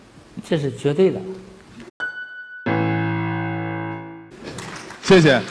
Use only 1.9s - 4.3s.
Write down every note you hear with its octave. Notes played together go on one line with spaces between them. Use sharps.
F#6
A1 E3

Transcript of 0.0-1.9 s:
这是绝对的。